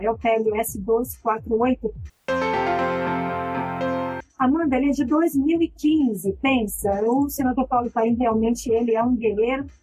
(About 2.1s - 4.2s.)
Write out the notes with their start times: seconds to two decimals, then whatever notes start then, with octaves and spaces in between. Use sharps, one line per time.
2.28 F2 C5
2.42 A4
2.53 C3 F3 G4
2.66 F4
2.79 F2 C4
3.05 C3 F3
3.29 F2
3.55 C3 F3
3.80 F2 C5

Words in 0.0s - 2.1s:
É o PLS 248.